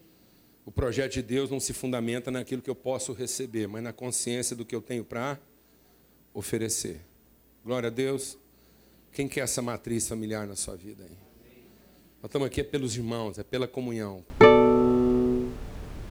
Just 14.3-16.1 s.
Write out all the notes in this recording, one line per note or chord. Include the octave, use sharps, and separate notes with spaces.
B2 A4 D5